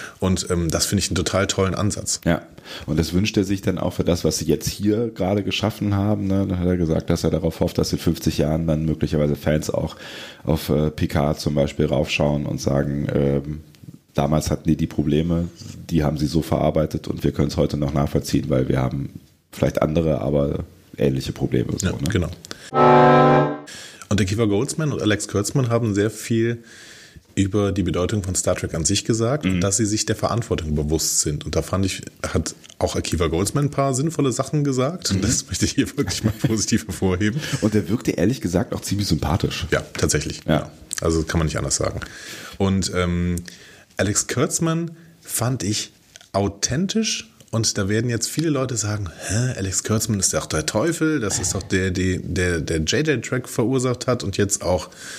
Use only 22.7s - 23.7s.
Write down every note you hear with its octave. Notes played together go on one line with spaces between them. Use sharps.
B2 D3 C4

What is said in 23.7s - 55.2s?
Und der Kiva Goldsman und Alex Kurtzman haben sehr viel über die Bedeutung von Star Trek an sich gesagt und dass sie sich der Verantwortung bewusst sind. Und da fand ich, hat auch Akiva Goldsman ein paar sinnvolle Sachen gesagt. Und das möchte ich hier wirklich mal positiv hervorheben. Und der wirkte ehrlich gesagt auch ziemlich sympathisch. Ja, tatsächlich. Ja. Also kann man nicht anders sagen. Und ähm, Alex Kurtzman fand ich authentisch. Und da werden jetzt viele Leute sagen, Hä, Alex Kurtzman ist doch der Teufel, das ist doch der, der, der, der JJ-Track verursacht hat und jetzt auch